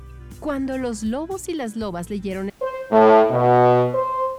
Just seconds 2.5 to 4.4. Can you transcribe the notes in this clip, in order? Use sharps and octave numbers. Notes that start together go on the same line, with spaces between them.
C5
A2
B2
C5